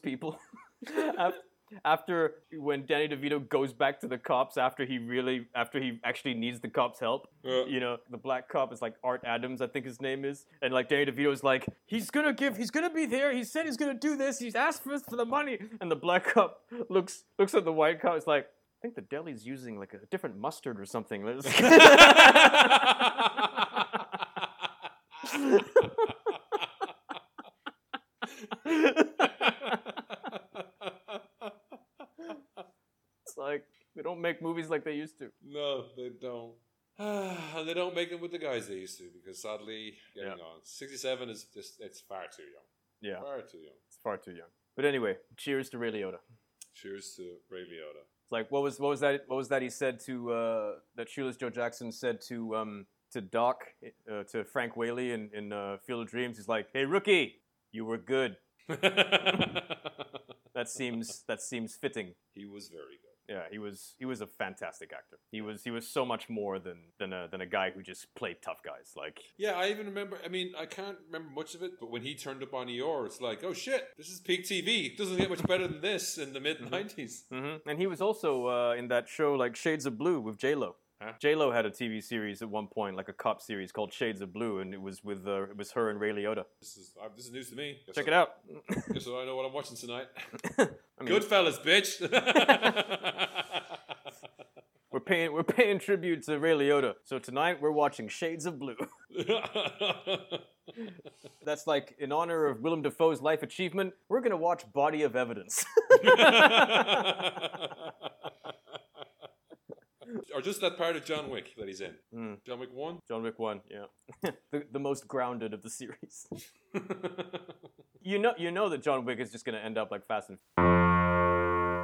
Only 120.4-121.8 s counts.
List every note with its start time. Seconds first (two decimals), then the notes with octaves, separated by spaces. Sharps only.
120.57 F2